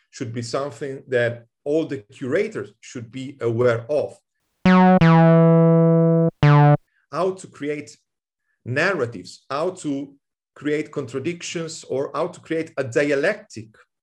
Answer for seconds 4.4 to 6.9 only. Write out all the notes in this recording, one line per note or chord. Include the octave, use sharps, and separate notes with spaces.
F#3
E3
D3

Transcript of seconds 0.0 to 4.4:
should be something that all the curators should be aware of.